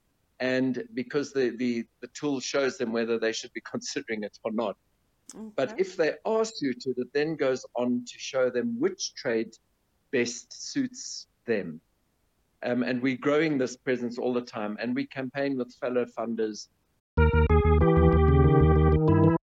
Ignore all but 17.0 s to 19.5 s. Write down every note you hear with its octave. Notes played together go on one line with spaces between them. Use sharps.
D#2 A#4
D#2
D#2 G#4
D#2
E3 G4
D#2
D#2
C#3
D#3
D#2
D#3
D#3
G2 E4
E3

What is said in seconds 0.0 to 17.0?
and because the, the, the tool shows them whether they should be considering it or not. Okay. But if they are suited, it then goes on to show them which trade best suits them. Um, and we're growing this presence all the time, and we campaign with fellow funders